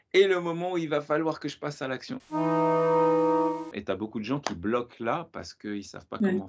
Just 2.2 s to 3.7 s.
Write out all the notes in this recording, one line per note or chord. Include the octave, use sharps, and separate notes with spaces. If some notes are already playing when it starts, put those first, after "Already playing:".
E3 D#4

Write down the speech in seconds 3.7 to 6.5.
Et tu as beaucoup de gens qui bloquent là parce qu'ils ne savent pas comment